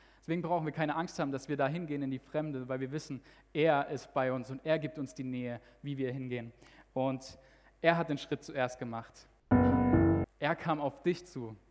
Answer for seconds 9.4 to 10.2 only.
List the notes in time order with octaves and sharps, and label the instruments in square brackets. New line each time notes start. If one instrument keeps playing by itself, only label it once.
[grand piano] F#1 [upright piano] B3
[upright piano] B3
[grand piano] F#1 [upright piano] E3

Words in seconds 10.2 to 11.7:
Er kam auf dich zu.